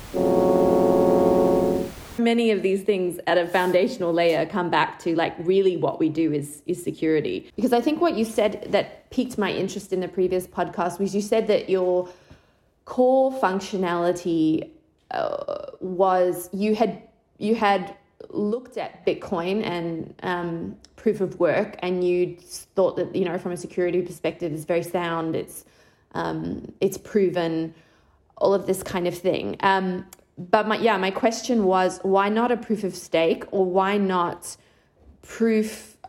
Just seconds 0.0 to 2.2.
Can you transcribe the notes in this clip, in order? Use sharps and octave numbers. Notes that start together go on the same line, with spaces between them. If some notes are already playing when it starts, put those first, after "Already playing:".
F2 A2 C#3 F#3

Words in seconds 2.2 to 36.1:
many of these things at a foundational layer come back to like really what we do is is security. Because I think what you said that piqued my interest in the previous podcast was you said that your core functionality was you had you had looked at Bitcoin and um, proof of work, and you thought that you know from a security perspective, it's very sound. It's um, it's proven, all of this kind of thing. Um, but my yeah, my question was why not a proof of stake, or why not proof?